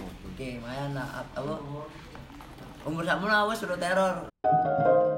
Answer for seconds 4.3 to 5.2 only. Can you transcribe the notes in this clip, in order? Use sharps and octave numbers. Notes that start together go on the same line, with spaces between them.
D#5 F#5
D#3
C#5 F5
D#3 F5
C5 D#5